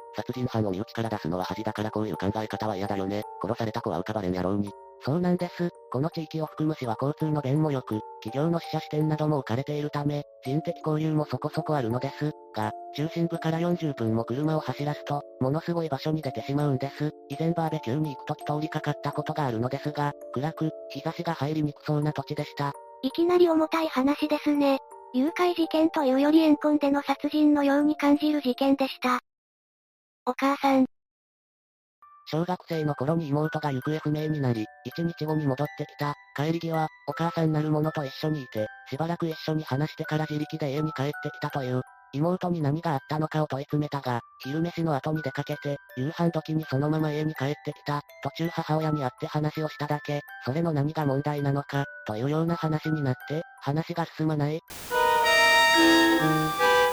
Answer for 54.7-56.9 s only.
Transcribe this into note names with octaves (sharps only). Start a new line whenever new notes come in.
A#4 B4 D#5
E5 A#5 D7
C4 E4 A4 G#6
D#3 G5 D6
G4 B4 G#5 B5